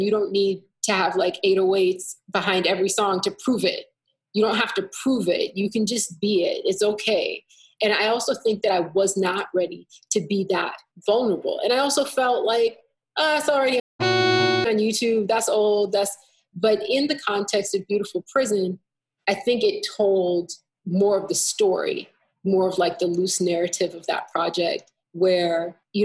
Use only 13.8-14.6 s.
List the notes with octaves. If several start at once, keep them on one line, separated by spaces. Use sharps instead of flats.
A#2 F#4
A2
A#2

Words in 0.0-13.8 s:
you don't need to have like 808s behind every song to prove it. You don't have to prove it. You can just be it. It's okay. And I also think that I was not ready to be that vulnerable. And I also felt like, oh, it's already